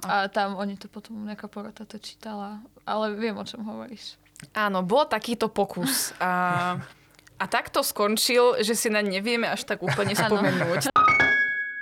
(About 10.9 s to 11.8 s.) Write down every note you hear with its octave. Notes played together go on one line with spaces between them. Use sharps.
D#6
C#7
G#6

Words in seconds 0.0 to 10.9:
A... a tam oni to potom nejaká porota to čítala. Ale viem, o čom hovoríš. Áno, bol takýto pokus. A a tak to skončil, že si na nevieme až tak úplne spomenúť.